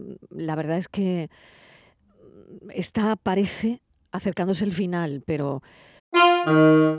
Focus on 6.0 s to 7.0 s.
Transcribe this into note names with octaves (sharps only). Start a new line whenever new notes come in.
F4
D#3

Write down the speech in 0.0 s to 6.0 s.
la verdad es que está, parece acercándose el final, pero